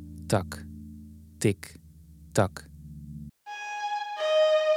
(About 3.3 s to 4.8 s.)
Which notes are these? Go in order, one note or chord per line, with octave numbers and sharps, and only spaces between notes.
G#5
D#5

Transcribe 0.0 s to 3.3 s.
tak, tik, tak.